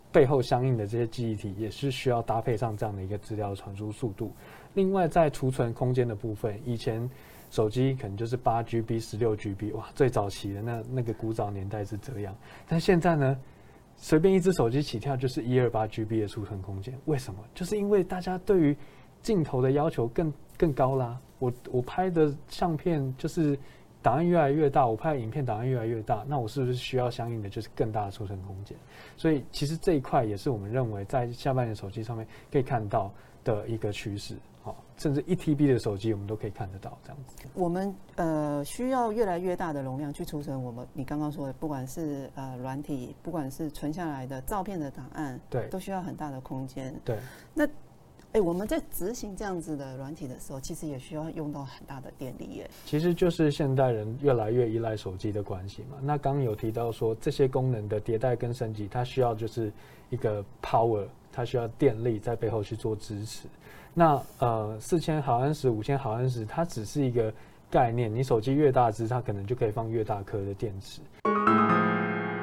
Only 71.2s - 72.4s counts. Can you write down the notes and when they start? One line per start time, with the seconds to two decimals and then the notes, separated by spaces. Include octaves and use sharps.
71.25 G#3 C#6
71.35 D#6
71.47 A2 E6
71.58 D#6
71.69 F3 D#6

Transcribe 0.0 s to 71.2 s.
背后相应的这些记忆体也是需要搭配上这样的一个资料传输速度。另外，在储存空间的部分，以前 手机可能就是八 GB、十六 GB，哇，最早期的那那个古早年代是这样。但现在呢，随便一只手机起跳就是一二八 GB 的储存空间。为什么？就是因为大家对于镜头的要求更更高啦。我我拍的相片就是。档案越来越大，我拍的影片档案越来越大，那我是不是需要相应的就是更大的储存空间？所以其实这一块也是我们认为在下半年手机上面可以看到的一个趋势，好，甚至一 TB 的手机我们都可以看得到这样子。我们呃需要越来越大的容量去储存我们你刚刚说的，不管是呃软体，不管是存下来的照片的档案，对，都需要很大的空间。对，那。哎，我们在执行这样子的软体的时候，其实也需要用到很大的电力耶。其实就是现代人越来越依赖手机的关系嘛。那刚有提到说，这些功能的迭代跟升级，它需要就是 一个 power，它需要电力在背后去做支持。那呃，四千毫安时、五千毫安时，它只是一个。概念，你手机越大只，它可能就可以放越大颗的电池，